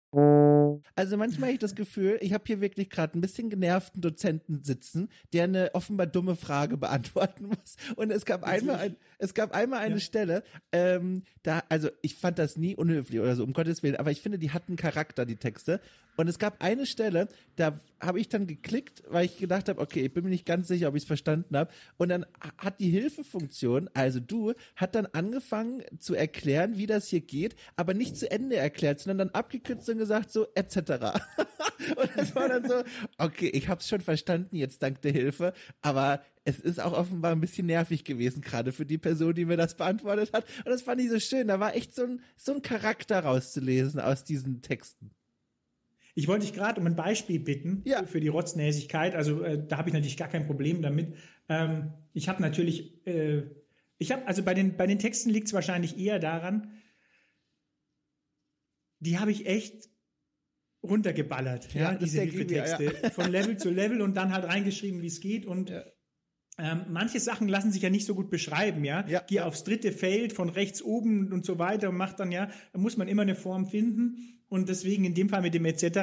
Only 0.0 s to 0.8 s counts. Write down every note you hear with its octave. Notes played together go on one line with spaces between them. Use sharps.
D3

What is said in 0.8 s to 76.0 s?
Also manchmal habe ich das Gefühl, ich habe hier wirklich gerade ein bisschen genervten Dozenten sitzen, der eine offenbar dumme Frage beantworten muss. Und es gab einmal ein, es gab einmal eine Stelle, ähm, da, also ich fand das nie unhöflich oder so, um Gottes Willen, aber ich finde, die hatten Charakter, die Texte. Und es gab eine Stelle, da habe ich dann geklickt, weil ich gedacht habe, okay, ich bin mir nicht ganz sicher, ob ich es verstanden habe. Und dann hat die Hilfefunktion, also du, hat dann angefangen zu erklären, wie das hier geht, aber nicht zu Ende erklärt, sondern dann abgekürzt und gesagt so etc. und das war dann so, okay, ich habe es schon verstanden jetzt dank der Hilfe, aber es ist auch offenbar ein bisschen nervig gewesen, gerade für die Person, die mir das beantwortet hat. Und das fand ich so schön. Da war echt so ein, so ein Charakter rauszulesen aus diesen Texten. Ich wollte dich gerade um ein Beispiel bitten Ja. für die Rotznäsigkeit. Also äh, da habe ich natürlich gar kein Problem damit. Ähm, ich habe natürlich, äh, ich habe also bei den bei den Texten liegt es wahrscheinlich eher daran, die habe ich echt runtergeballert. Ja, Ja, diese ich mir, Hilfetexte von Level zu Level und dann halt reingeschrieben, wie es geht und ähm, manche Sachen lassen sich ja nicht so gut beschreiben, ja. Ja. Geh aufs dritte Feld von rechts oben und so weiter und macht dann ja, da muss man immer eine Form finden. Und deswegen in dem Fall mit dem etc.